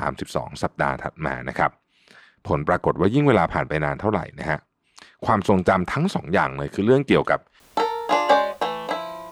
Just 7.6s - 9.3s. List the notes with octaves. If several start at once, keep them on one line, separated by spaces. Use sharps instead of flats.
A4 A#4
D4 F4 G#4
G#3 C#4 F#4 C5 D5
E3 A3
F3 E4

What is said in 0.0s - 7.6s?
32 สัปดาห์ถัดมานะครับ ผลปรากฏว่ายิ่งเวลาผ่านไปนานเท่าไหร่นะฮะความทรงจำทั้งสองอย่างเลยคือเรื่องเกี่ยวกับ